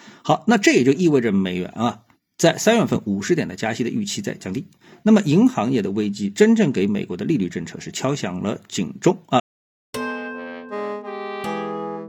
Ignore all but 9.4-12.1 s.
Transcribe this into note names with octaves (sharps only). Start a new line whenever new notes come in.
G#3 B3 A4 C5
F2
D3 G#3
G#3 G4
E3 G#3 G#4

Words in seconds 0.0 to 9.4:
好，那这也就意味着美元啊，在三月份五十点的加息的预期在降低。那么银行业的危机真正给美国的利率政策是敲响了警钟啊！